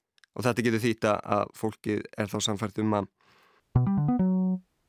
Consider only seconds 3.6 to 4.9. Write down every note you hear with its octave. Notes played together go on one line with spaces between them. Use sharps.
B2
G3
D3
B3
F#3